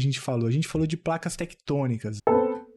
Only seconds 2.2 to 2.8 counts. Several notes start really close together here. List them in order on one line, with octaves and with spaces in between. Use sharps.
A4 B3 B4 C4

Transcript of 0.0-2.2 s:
gente falou? A gente falou de placas tectônicas,